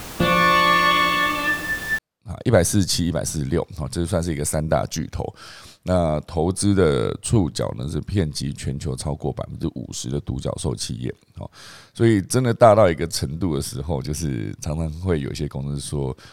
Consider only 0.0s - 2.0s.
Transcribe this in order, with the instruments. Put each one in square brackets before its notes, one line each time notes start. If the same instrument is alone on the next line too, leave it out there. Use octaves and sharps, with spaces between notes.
[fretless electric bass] F3 [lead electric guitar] D4 [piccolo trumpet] C#6 [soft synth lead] A6